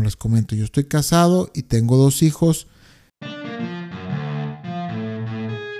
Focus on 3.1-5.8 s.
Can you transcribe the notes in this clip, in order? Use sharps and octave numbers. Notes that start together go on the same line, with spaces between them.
D4
A#3
F3
F#2
D2
F3
A2
A2
G#4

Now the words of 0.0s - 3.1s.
les comento, yo estoy casado y tengo dos hijos